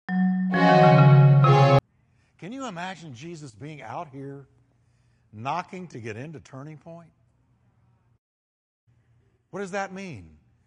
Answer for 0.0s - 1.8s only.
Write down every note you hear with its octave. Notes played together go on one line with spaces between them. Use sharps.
F#3
F3 C#4 F#4 C5 D#5 F#5
D#3
C#3
C#3
C3 C4 F4 G#4 C#5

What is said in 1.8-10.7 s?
Can you imagine Jesus being out here knocking to get into Turning Point? What does that mean?